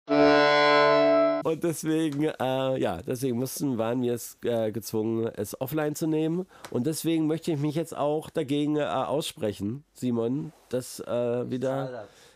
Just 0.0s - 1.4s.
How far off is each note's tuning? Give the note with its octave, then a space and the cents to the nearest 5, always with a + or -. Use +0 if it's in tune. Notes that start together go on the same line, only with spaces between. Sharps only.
D3 +0 E5 +0